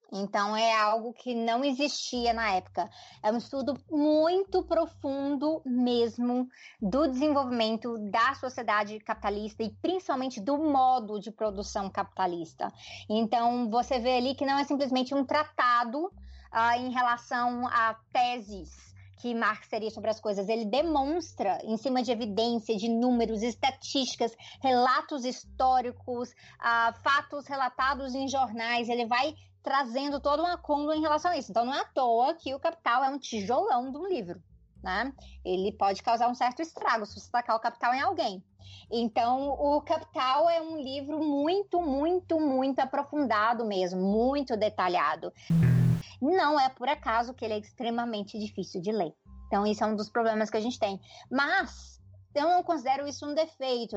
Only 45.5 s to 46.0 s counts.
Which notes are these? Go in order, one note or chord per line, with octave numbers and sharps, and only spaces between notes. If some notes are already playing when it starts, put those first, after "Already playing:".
Already playing: E3
B2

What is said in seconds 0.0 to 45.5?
Então, é algo que não existia na época. É um estudo muito profundo mesmo do desenvolvimento da sociedade capitalista e principalmente do modo de produção capitalista. Então, você vê ali que não é simplesmente um tratado uh, em relação a teses que Marx teria sobre as coisas. Ele demonstra, em cima de evidência, de números, estatísticas, relatos históricos, uh, fatos relatados em jornais. Ele vai trazendo todo um acúmulo em relação a isso. Então, não é à toa que o Capital é um tijolão de um livro. Né? Ele pode causar um certo estrago se você tacar o capital em alguém. Então, o Capital é um livro muito, muito, muito aprofundado mesmo, muito detalhado.